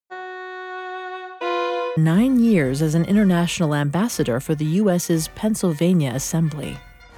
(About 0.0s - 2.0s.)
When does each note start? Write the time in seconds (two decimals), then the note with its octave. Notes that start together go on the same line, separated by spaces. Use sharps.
0.11 F#4
1.41 F4 B4